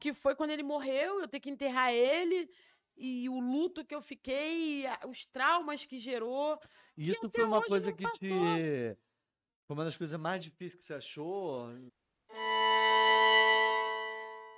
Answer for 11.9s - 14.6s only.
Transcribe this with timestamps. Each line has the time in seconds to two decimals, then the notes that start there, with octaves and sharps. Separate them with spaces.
12.35 A3 B5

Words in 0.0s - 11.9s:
Que foi quando ele morreu, eu ter que enterrar ele, e o luto que eu fiquei, os traumas que gerou. E isso foi uma coisa que te. Foi uma das coisas mais difíceis que você achou